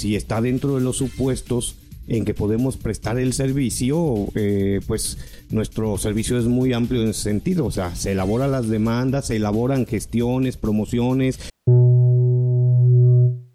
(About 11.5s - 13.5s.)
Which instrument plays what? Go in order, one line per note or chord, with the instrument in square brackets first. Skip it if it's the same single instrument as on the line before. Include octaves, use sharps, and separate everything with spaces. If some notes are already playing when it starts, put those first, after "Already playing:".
[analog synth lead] B2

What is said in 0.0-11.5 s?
si está dentro de los supuestos en que podemos prestar el servicio, eh, pues nuestro servicio es muy amplio en ese sentido. O sea, se elaboran las demandas, se elaboran gestiones, promociones,